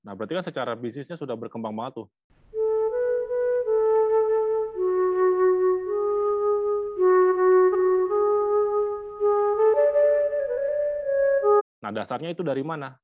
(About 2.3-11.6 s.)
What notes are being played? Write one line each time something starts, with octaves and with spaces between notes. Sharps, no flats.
A4
B4
B4
A4
F#4
G#4
F#4
F#4
G#4
F#4
G#4
G#4
A4
D5
D5
D5
C#5
B4
C#5
D5
C#5
G#4